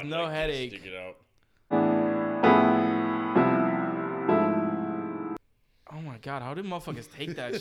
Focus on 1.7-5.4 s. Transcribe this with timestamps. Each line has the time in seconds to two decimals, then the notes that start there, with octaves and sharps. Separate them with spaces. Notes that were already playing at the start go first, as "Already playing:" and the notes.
Already playing: A2 E3 B3 D4 G#4
2.43 A2 F3 B3 E4 G#4
3.35 C2 C3 F3 B3 E4
4.28 G#2 F3 A3 E4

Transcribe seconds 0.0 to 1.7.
rock, no like, just headache. Stick it out.